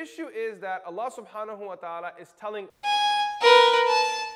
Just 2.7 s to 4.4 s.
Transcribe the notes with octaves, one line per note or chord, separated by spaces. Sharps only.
G#5
A#4 B4
A5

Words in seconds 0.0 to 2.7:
issue is that Allah subhanahu wa ta'ala is telling